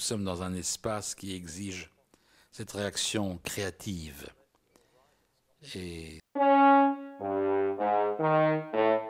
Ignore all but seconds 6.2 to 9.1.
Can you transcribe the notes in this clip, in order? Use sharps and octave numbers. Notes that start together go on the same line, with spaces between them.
C#4
G2
G#2
D#3
A2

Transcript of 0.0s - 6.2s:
sommes dans un espace qui exige cette réaction créative. Et